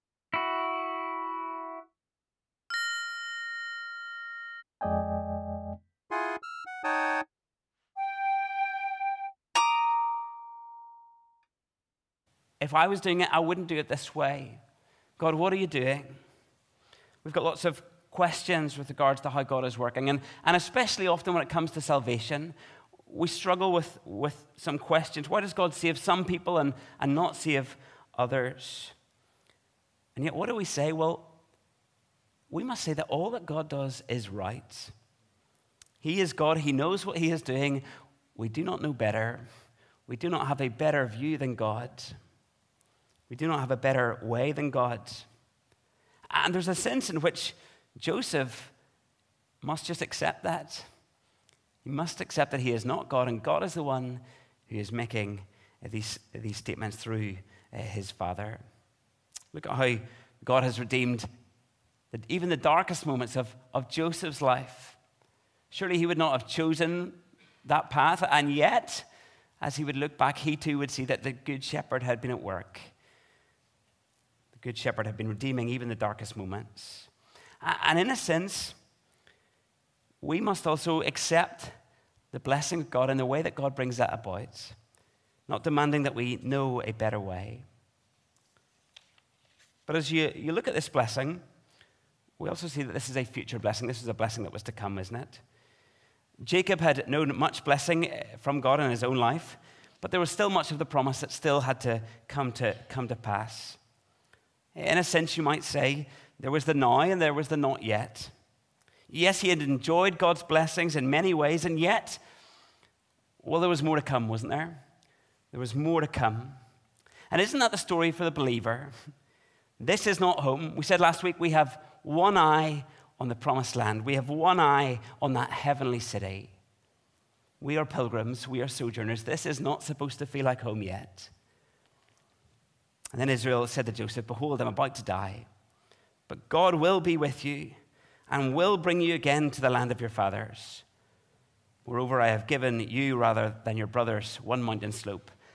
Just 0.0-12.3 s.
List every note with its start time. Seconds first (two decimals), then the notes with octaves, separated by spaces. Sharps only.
0.34 E4 F#4
2.70 F6 A#6
4.81 F2 G#3 D5 D#5 G5 G#5
6.11 E4 F4 G#4 F#5 G#5 C6
6.43 E6 F6
6.66 F#5
6.84 D#4 C#5 F#5 G5 A5 D#6
7.96 G5
9.55 A#5 D6 D#6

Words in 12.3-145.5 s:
if I was doing it, I wouldn't do it this way. God, what are you doing? We've got lots of questions with regards to how God is working. And, and especially often when it comes to salvation, we struggle with, with some questions. Why does God save some people and, and not save others? And yet, what do we say? Well, we must say that all that God does is right. He is God, He knows what He is doing. We do not know better. We do not have a better view than God. We do not have a better way than God. And there's a sense in which Joseph must just accept that. He must accept that he is not God, and God is the one who is making these, these statements through uh, his father. Look at how God has redeemed even the darkest moments of, of Joseph's life. Surely he would not have chosen that path, and yet, as he would look back, he too would see that the Good Shepherd had been at work. The Good Shepherd had been redeeming even the darkest moments. And in a sense, we must also accept the blessing of God in the way that God brings that about, not demanding that we know a better way. But as you, you look at this blessing, we also see that this is a future blessing. This is a blessing that was to come, isn't it? Jacob had known much blessing eh, from God in his own life, but there was still much of the promise that still had to come to, come to pass. In a sense, you might say there was the now and there was the not yet. Yes, he had enjoyed God's blessings in many ways, and yet, well, there was more to come, wasn't there? There was more to come. And isn't that the story for the believer? This is not home. We said last week we have one eye on the promised land, we have one eye on that heavenly city. We are pilgrims, we are sojourners. This is not supposed to feel like home yet. And then Israel said to Joseph, Behold, I'm about to die. But God will be with you and will bring you again to the land of your fathers. Moreover, I have given you, rather than your brothers, one mountain slope